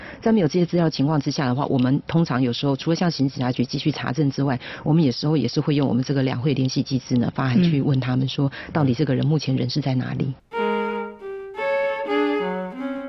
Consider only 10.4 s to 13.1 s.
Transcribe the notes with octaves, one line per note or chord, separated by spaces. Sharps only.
G#3 A#4
G4
A4 C#5
D4 G#4
F#3
C4 C#4